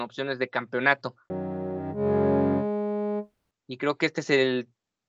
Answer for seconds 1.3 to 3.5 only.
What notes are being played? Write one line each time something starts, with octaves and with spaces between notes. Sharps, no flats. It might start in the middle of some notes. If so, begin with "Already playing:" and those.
Already playing: F#2 D#3 F#3
F#2 C#3 G#3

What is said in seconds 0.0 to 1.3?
opciones de campeonato.